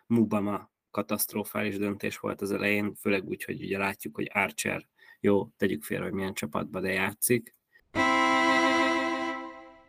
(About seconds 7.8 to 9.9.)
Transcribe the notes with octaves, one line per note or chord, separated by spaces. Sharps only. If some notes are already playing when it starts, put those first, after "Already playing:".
C4 E4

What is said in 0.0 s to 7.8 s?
Mubama katasztrofális döntés volt az elején, főleg úgy, hogy ugye látjuk, hogy Archer, jó, tegyük félre, hogy milyen csapatba, de játszik